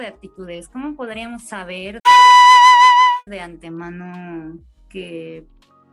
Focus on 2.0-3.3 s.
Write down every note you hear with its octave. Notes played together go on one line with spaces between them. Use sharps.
B5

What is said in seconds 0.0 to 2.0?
actitudes, ¿cómo podríamos saber